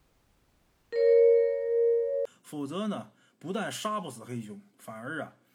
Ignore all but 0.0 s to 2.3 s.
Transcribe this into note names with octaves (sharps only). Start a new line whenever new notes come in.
A#4 C#5